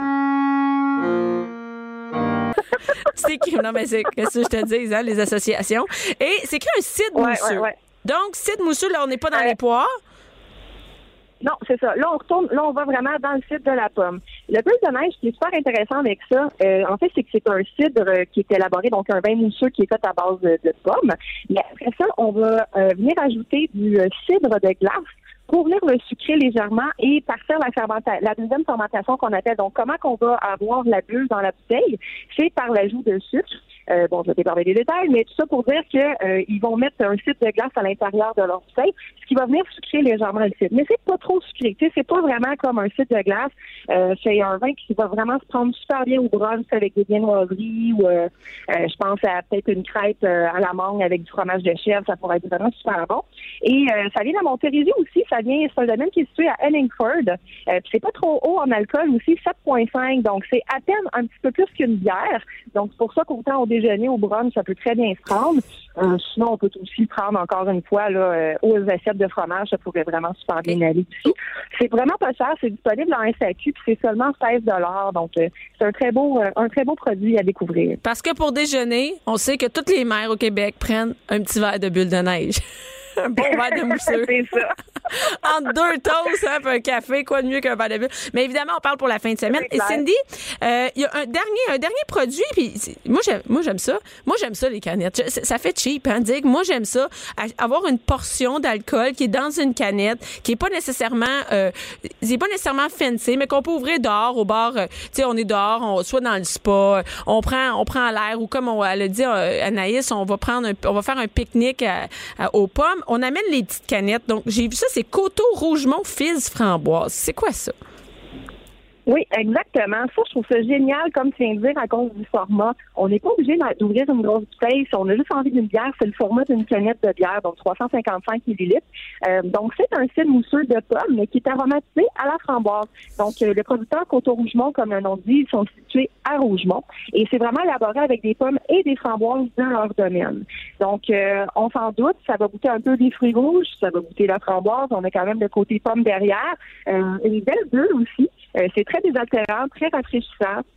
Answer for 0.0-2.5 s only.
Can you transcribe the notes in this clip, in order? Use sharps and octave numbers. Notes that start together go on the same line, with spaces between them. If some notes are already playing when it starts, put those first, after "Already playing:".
Already playing: C#4
A#2 F3 A#3
G2 D#3 A#3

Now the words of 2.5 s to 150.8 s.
c'est écrit. Non, mais c'est ce que je te dis, hein, les associations. Et c'est écrit un cidre mousseux. Donc, cidre mousseux, là, on n'est pas dans les poires. Non, c'est ça. Là, on retourne, là, on va vraiment dans le cidre de la pomme. Le bulle de neige, ce qui est super intéressant avec ça, euh, en fait, c'est que c'est un cidre euh, qui est élaboré, donc un vin mousseux qui est fait à base de, pommes. Mais après ça, on va euh, venir ajouter du cidre de glace pour venir le sucrer légèrement et partir la fermentation, la deuxième fermentation qu'on appelle. Donc, comment qu'on va avoir la bulle dans la bouteille? C'est par l'ajout de sucre. Euh, bon, je vais parler des détails, mais tout ça pour dire qu'ils euh, vont mettre un site de glace à l'intérieur de leur bouteille, ce qui va venir sucrer légèrement le site. Mais c'est pas trop sucré. Tu sais, c'est pas vraiment comme un site de glace. Euh, c'est un vin qui va vraiment se prendre super bien au brunch avec des viennoiseries ou euh, je pense à peut-être une crêpe à la mangue avec du fromage de chèvre. Ça pourrait être vraiment super bon. Et ça vient de Montérégie aussi. Ça vient, c'est un domaine qui est situé à Henningford. puis c'est pas trop haut en alcool aussi, 7,5. Donc c'est à peine un petit peu plus qu'une bière. Donc c'est pour ça qu'autant au déjeuner, au brunch, ça peut très bien se prendre. Euh, sinon, on peut aussi prendre encore une fois là, euh, aux assiettes de fromage, ça pourrait vraiment super bien aller aussi. C'est vraiment pas cher, c'est disponible en SAQ, puis c'est seulement 16 Donc euh, c'est un très beau un très beau produit à découvrir. Parce que pour déjeuner, on sait que toutes les mères au Québec prennent un petit verre de bulle de neige. un bon verre de mousseux. c'est ça. Entre deux toasts, hein, un café, quoi de mieux qu'un verre de bulle. Mais évidemment, on parle pour la fin de semaine. Et Cindy, euh, il y a un dernier, un dernier produit, puis moi j'aime, moi j'aime ça. Moi j'aime ça les canettes. Ça fait cheap, hein, Dig. Moi j'aime ça. Avoir une portion d'alcool qui est dans une canette, qui est pas nécessairement, euh, c'est pas nécessairement fancy, mais qu'on peut ouvrir dehors au bar. Euh, tu sais, on est dehors, on soit dans le spa, on prend, on prend l'air ou comme on, elle a dit euh, Anaïs, on va prendre, on va faire un pique-nique aux pommes on amène les petites canettes. Donc, j'ai vu ça, c'est Coteau Rougemont Fizz Framboise. C'est quoi ça? Oui, exactement. Ça, je trouve ça génial, comme tu viens de dire, à cause du format. On n'est pas obligé d'ouvrir une grosse bouteille. Si on a juste envie d'une bière, c'est le format d'une canette de bière, donc 355 millilitres. Euh, donc, c'est un style mousseux de pomme, mais qui est aromatisé à la framboise. Donc, euh, le producteur Coteau Rougemont, comme le nom dit, ils sont situés à Rougemont. Et c'est vraiment élaboré avec des pommes et des framboises dans leur domaine. Donc, euh, on s'en doute, ça va goûter un peu des fruits rouges, ça va goûter la framboise. On a quand même le côté pomme derrière. Euh, une belle bleue aussi. Euh, c'est très désaltérant, très rafraîchissant.